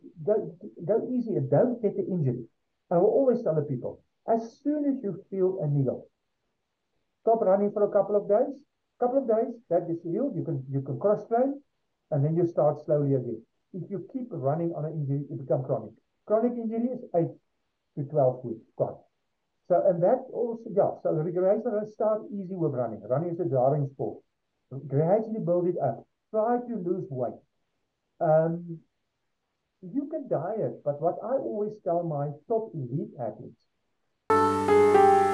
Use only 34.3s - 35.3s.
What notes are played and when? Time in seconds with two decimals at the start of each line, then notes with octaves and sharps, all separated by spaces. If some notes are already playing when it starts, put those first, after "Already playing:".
Already playing: G2 A4
34.68 G#4
34.94 G4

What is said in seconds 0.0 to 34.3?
go, go easy and don't get the injury. I will always tell the people, as soon as you feel a needle, stop running for a couple of days. Couple of days, that is healed. You can you can cross train, and then you start slowly again. If you keep running on an injury, it becomes chronic. Chronic injury is eight to twelve weeks gone. So and that also yeah. So the recreation start easy with running. Running is a jarring sport. Gradually build it up. Try to lose weight. Um, you can diet, but what I always tell my top elite athletes,